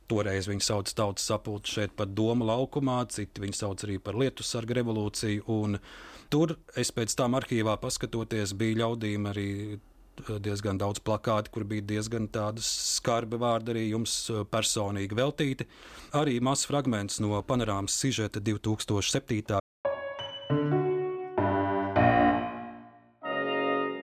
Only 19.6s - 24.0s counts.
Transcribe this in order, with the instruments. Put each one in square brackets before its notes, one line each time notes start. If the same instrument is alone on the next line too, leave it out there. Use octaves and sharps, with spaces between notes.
[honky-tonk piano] C#5
F#7
D3
F#4
G2
A#1
[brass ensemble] F#1 C#2 C#4 D#5 F5 A#5